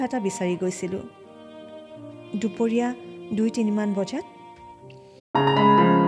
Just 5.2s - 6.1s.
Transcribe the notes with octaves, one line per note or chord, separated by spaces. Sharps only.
C#3 A#5
A#5
G#3 B5
F3 B5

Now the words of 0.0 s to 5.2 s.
এটা বিচাৰি গৈছিলোঁ। দুপৰীয়া দুই তিনিমান বজাত